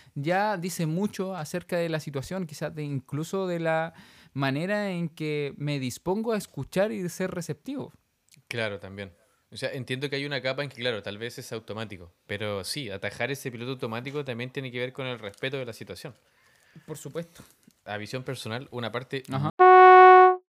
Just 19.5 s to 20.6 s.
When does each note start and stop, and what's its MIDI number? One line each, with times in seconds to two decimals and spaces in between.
19.61 20.32 66